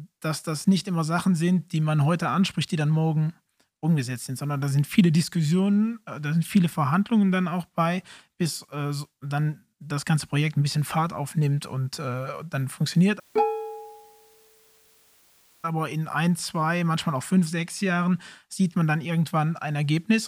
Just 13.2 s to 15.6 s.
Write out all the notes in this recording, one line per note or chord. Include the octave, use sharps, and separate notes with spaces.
A4 G#5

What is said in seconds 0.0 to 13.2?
dass das nicht immer Sachen sind, die man heute anspricht, die dann morgen umgesetzt sind, sondern da sind viele Diskussionen, äh, da sind viele Verhandlungen dann auch bei, bis äh, dann das ganze Projekt ein bisschen Fahrt aufnimmt und äh, dann funktioniert.